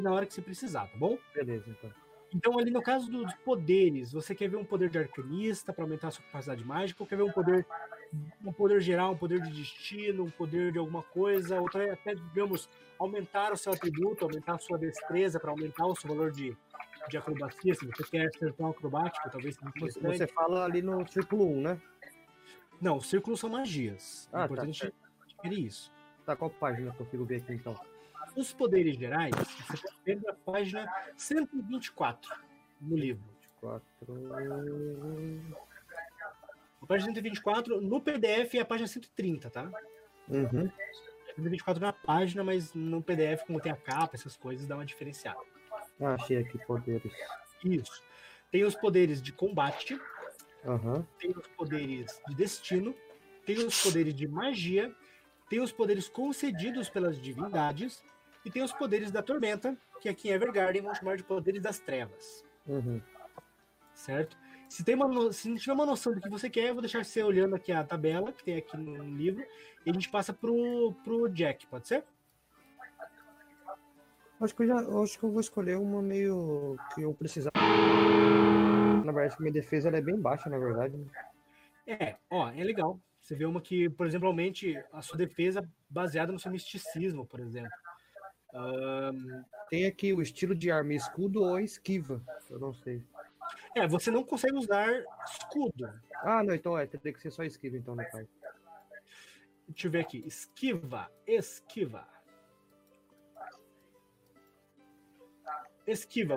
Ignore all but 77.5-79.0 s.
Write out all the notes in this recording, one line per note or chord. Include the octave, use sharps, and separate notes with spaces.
G#3 E4 G#4 A4 A5 A#5